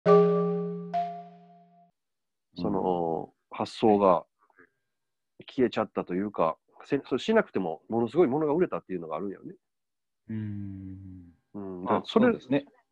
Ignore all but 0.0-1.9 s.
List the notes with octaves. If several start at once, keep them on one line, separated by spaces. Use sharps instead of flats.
F3 G#4 D5 G5 D6
F5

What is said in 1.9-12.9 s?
その発想が消えちゃったというか、せそれしなくてもものすごいものが売れたっていうのがあるんだよね。うん。うん、あそれうですね。